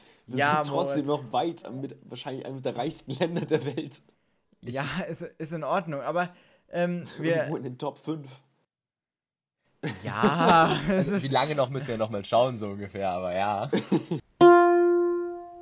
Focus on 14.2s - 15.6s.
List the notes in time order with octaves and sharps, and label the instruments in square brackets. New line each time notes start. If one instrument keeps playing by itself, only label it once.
[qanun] F4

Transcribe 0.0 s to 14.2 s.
wir ja, sind trotzdem Moritz, noch weit mit wahrscheinlich einem der reichsten Länder der Welt. ja, ist, ist in Ordnung. Aber ähm, wir. Irgendwo in den Top 5. Ja, Also, ist, wie lange noch müssen wir noch mal schauen, so ungefähr, aber ja.